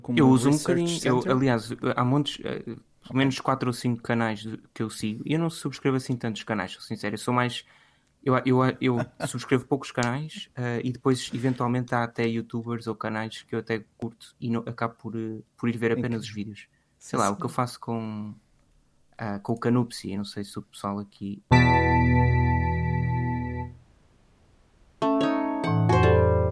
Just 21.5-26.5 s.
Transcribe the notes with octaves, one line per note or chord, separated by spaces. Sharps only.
E2 B2 A5 B6 D7
A3 C#4
D#4 C#5
A2 E3 F#5
F2 F#4 C5
G3 A4